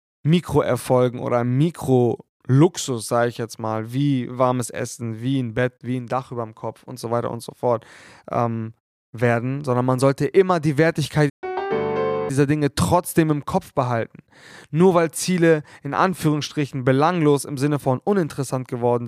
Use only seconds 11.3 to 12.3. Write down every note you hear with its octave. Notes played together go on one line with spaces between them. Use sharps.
F#4
G4
G2 D3 A3 F#4 A4
A4 C5